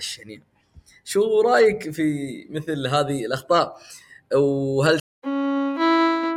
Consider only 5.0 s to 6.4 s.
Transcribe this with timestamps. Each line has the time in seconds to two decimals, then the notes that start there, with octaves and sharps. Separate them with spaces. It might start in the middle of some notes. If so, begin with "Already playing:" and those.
5.24 C#4
5.78 E4